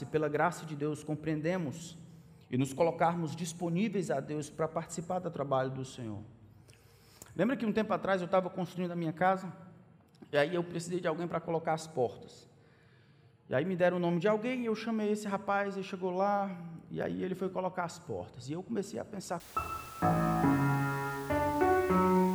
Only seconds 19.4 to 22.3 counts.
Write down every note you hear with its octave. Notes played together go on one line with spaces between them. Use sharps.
E6
A1
C#3
D4
F#4
F#3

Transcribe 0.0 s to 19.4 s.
pela graça de Deus, compreendemos e nos colocarmos disponíveis a Deus para participar do trabalho do Senhor. Lembra que um tempo atrás eu estava construindo a minha casa e aí eu precisei de alguém para colocar as portas. E aí me deram o nome de alguém e eu chamei esse rapaz, ele chegou lá e aí ele foi colocar as portas. E eu comecei a pensar